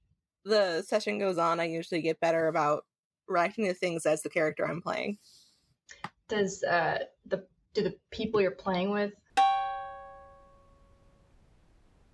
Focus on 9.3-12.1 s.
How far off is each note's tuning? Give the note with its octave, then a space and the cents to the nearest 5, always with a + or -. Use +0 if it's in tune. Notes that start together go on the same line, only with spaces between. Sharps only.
C#5 +0 G5 +0